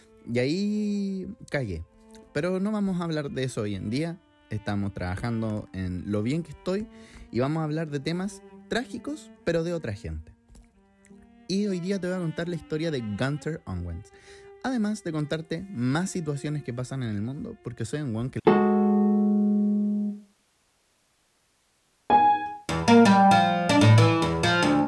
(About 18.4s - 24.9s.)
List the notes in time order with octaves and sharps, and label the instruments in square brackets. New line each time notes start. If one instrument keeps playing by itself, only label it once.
[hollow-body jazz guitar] G#3 F#4 A4
[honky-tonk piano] G#5
[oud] E2
A#3
G3
F3
D4
A2
E3
E2
F3
D2